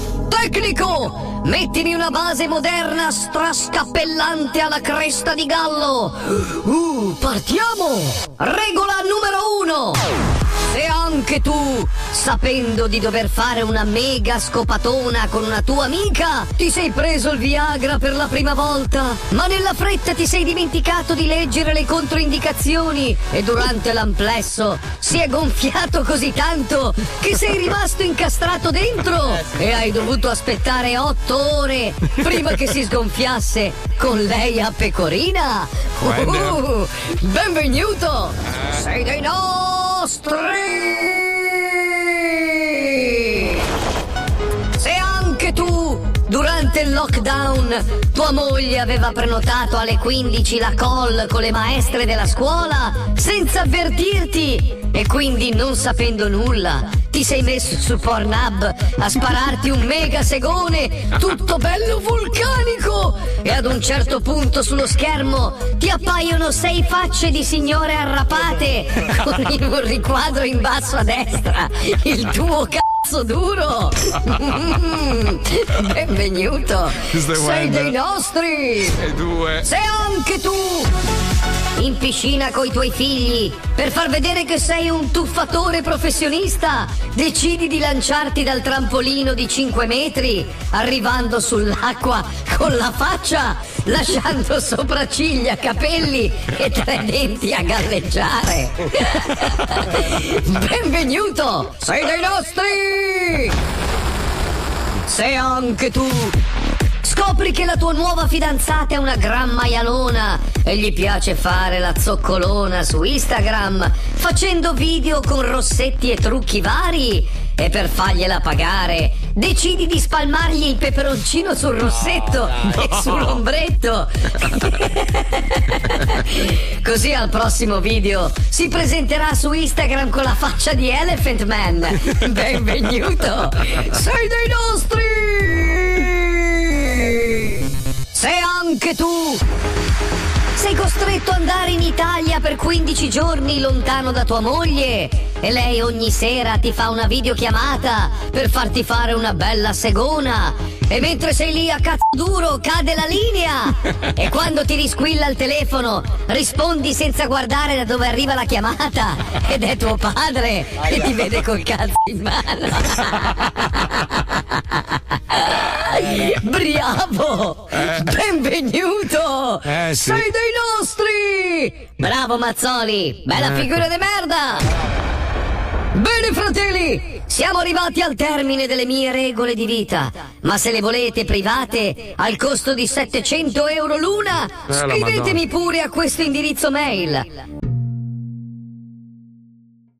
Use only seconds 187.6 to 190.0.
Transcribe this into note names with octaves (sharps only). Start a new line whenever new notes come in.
B2 A#3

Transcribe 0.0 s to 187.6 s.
Tecnico, mettimi una base moderna strascappellante alla cresta di gallo. Uh, partiamo! Regola numero uno. Se anche tu, sapendo di dover fare una mega scopatona con una tua amica, ti sei preso il Viagra per la prima volta, ma nella fretta ti sei dimenticato di leggere le controindicazioni e durante l'amplesso si è gonfiato così tanto che sei rimasto incastrato dentro e hai dovuto aspettare otto ore prima che si sgonfiasse con lei a pecorina. Uh, benvenuto! Sei dei nostri! Se durante il lockdown, tua moglie aveva prenotato alle 15 la call con le maestre della scuola senza avvertirti e quindi non sapendo nulla, ti sei messo su Pornhub a spararti un mega segone tutto bello vulcanico e ad un certo punto sullo schermo ti appaiono sei facce di signore arrapate con un riquadro in basso a destra il tuo cazzo duro. Mm, benvenuto sei dei nostri. E due. se anche tu in piscina coi tuoi figli per far vedere che sei un tuffatore professionista, decidi di lanciarti dal trampolino di 5 metri, arrivando sull'acqua con la faccia, lasciando sopracciglia, capelli e tre denti a galleggiare. Benvenuto, sei dei nostri! Se anche tu scopri che la tua nuova fidanzata è una gran maialona e gli piace fare la zoccolona su Instagram facendo video con rossetti e trucchi vari e per fargliela pagare decidi di spalmargli il peperoncino sul rossetto e sull'ombretto. Così al prossimo video si presenterà su Instagram con la faccia di Elephant Man. Benvenuto. Sei dei nostri se anche tu sei costretto ad andare in Italia per 15 giorni lontano da tua moglie e lei ogni sera ti fa una videochiamata per farti fare una bella segona e mentre sei lì a cazzo duro cade la linea e quando ti risquilla il telefono rispondi senza guardare da dove arriva la chiamata ed è tuo padre che ti vede col cazzo in mano. Bravo! Benvenuto! Eh, sì. Sei dei nostri! Bravo Mazzoli! Bella Eh. figura di merda! Bene fratelli, siamo arrivati al termine delle mie regole di vita, ma se le volete private al costo di 700 euro l'una, Eh, scrivetemi pure a questo indirizzo mail.